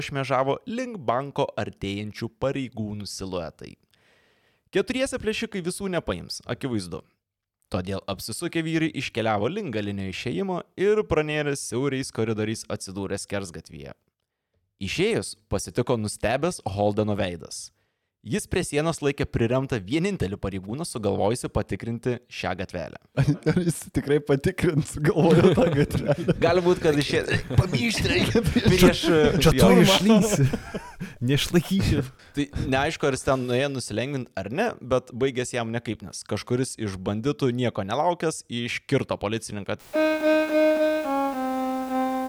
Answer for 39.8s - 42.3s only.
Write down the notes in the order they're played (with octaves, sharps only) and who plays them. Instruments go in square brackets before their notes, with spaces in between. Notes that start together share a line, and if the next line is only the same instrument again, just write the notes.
[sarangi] D#4
D#4
D#4
D#4
C#4
C4
C4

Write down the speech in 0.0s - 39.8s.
šmežavo link banko artėjančių pareigūnų siluetai. Keturiese plėšikai visų nepaims, akivaizdu. Todėl apsisukę vyrai iškeliavo link galinio išėjimo ir pranėrė siauriais koridoriais atsidūrė skersgatvyje. Išėjus pasitiko nustebęs Holdeno veidas. Jis prie sienos laikė priremtą vienintelį pareigūną sugalvojusi patikrinti šią gatvelę. Ar jis tikrai patikrins, galvoju, tą gatvelę. Gali būti, kad išėjo. Pamyšti reikia prieš... Čia jo. tu išlysi. Neišlaikysi. Tai neaišku, ar jis ten nuėjo nusilengvinti ar ne, bet baigės jam nekaip, nes kažkuris iš banditų nieko nelaukęs iškirto policininką